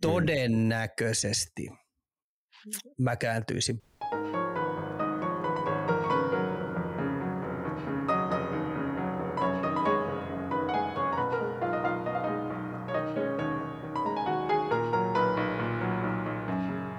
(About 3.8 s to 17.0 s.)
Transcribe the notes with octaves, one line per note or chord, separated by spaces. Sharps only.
G#5
G#2 A#4 A#5
F3 C#5 C#6
G#1 B4 B5
G#1
G#2 D#5 D#6
F3 C#5 C#6
G#1 B4 B5
B5
G#1 C#5 C#6
F2 A#4 A#5
C#6
C#3 B4 B5
F#3 A#4 A#5
F1
F2
C#3
F#3
F1
D#2
C#3
F#3 D#5 D#6
F1 D#5 D#6
D#2
C#3
F#3
F1
B5
F#2 C#5 C#6
D#3 D#5 D#6
B5
G#3 C#5 C#6
F#1
F#2
D#3 B4 B5
F#5
G#3 G#4 G#5
F#1 C#5 C#6
A#5
B2 B4 B5
A#4 A#5
G#3
B1 F4 F5
D#5
B1 F4 F5
B2 D#5
F5
G#3 D#4 D#5
B1
B1
C#5
D#3 D#4 D#5
G#3 C#4 C#5
D#2 C#4 C#5
D#2
D#3
B5
G#3 A#5
G#5
D#2 F#4 F#5
D#2 G#4 G#5
A#2 A#4 A#5
F#3 A#4 A#5
B1 B4 B5
B1
A#2
F#3
B1
B1
F#2
C#3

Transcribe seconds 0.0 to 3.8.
todennäköisesti mä kääntyisin